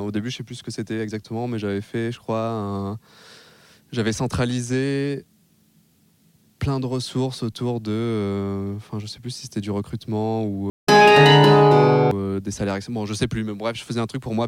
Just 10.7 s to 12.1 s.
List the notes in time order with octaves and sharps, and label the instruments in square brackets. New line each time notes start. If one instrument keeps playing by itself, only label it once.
[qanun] G#3 G#5
A#5
D3
B5
G#3
B2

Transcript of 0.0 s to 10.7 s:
Au début, je sais plus ce que c'était exactement, mais j'avais fait, je crois, un- j'avais centralisé plein de ressources autour de, euh, enfin je sais plus si c'était du recrutement ou